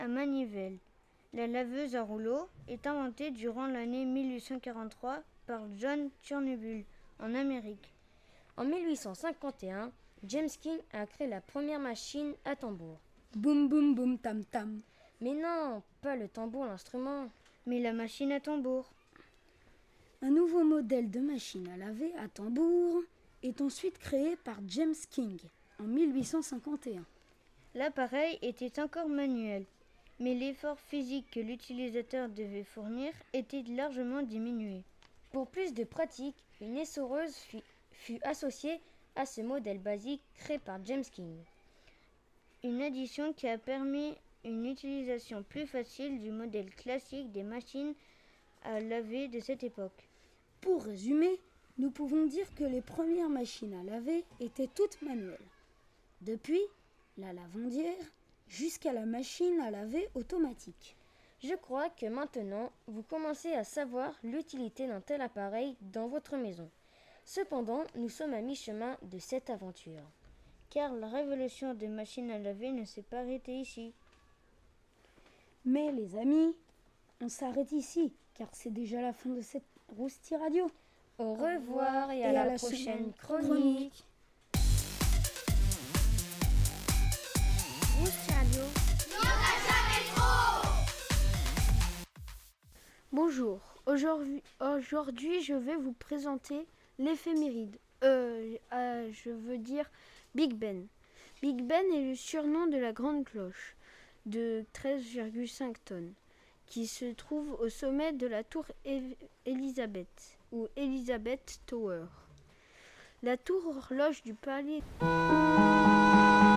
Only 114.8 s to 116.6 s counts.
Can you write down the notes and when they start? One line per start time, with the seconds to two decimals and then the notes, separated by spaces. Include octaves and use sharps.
115.01 E3 B4
115.29 D#4
115.57 G#3
115.85 G#3
116.13 G#3
116.41 G#3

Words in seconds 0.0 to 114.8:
à manivelle. La laveuse à rouleau est inventée durant l'année 1843 par John Turnbull en Amérique. En 1851, James King a créé la première machine à tambour. Boum boum boum tam tam. Mais non, pas le tambour, l'instrument. Mais la machine à tambour. Un nouveau modèle de machine à laver à tambour est ensuite créé par James King en 1851. L'appareil était encore manuel, mais l'effort physique que l'utilisateur devait fournir était largement diminué. Pour plus de pratique, une essoreuse fut, fut associée à ce modèle basique créé par James King. Une addition qui a permis une utilisation plus facile du modèle classique des machines à laver de cette époque. Pour résumer, nous pouvons dire que les premières machines à laver étaient toutes manuelles. Depuis la lavandière jusqu'à la machine à laver automatique. Je crois que maintenant, vous commencez à savoir l'utilité d'un tel appareil dans votre maison. Cependant, nous sommes à mi-chemin de cette aventure. Car la révolution des machines à laver ne s'est pas arrêtée ici. Mais les amis, on s'arrête ici, car c'est déjà la fin de cette Rousti Radio. Au revoir et à, la, prochaine chronique. Bonjour, aujourd'hui, aujourd'hui je vais vous présenter l'éphéméride. Euh, euh, je veux dire Big Ben. Big Ben est le surnom de la grande cloche de 13,5 tonnes qui se trouve au sommet de la tour Elizabeth ou Elizabeth Tower. La tour horloge du palais